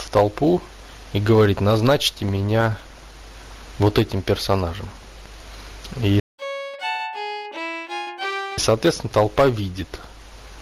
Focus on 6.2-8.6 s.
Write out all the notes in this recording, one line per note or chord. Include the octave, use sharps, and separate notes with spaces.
C#5
F#5 A5
G#4
E4
F4 G#5
G4 G5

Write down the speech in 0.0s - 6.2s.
в толпу и говорит, назначьте меня вот этим персонажем. И,